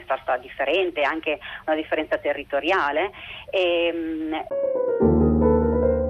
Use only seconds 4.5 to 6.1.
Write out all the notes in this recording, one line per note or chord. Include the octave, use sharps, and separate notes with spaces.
C#5
C5
B4
A#4
D#2 D3 F3 A#3 G4 A4
G#4 A#4
A4 B4
A#4
B4
A#4 C5